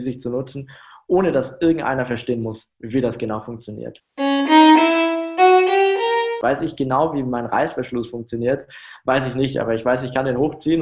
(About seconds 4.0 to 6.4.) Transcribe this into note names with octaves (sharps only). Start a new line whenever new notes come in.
C#4
D#4
E4
F#4
G4
A#4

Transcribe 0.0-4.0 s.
sich zu nutzen, ohne dass irgendeiner verstehen muss, wie das genau funktioniert.